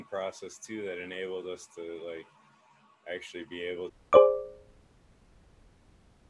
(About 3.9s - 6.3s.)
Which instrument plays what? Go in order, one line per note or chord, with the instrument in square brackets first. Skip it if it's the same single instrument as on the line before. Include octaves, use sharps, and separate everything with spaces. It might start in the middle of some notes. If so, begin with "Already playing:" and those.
[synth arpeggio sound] G#4 C5 D5 D6